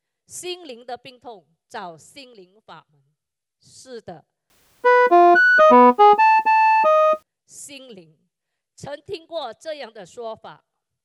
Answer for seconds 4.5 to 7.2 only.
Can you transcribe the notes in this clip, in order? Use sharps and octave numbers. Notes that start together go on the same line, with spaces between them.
B4
F4
F#6
D#5
B3
G#4
A5
A5
D#5